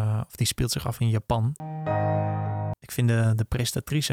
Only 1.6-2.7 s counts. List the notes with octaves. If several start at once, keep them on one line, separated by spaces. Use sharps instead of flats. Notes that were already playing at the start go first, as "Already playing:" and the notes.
Already playing: D#3
G#2 D#3 D#5
G#2 D#3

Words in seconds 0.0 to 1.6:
of die speelt zich af in Japan.